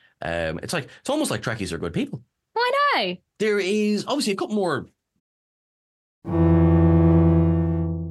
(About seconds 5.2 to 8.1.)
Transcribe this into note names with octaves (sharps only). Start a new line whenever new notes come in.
F2 E3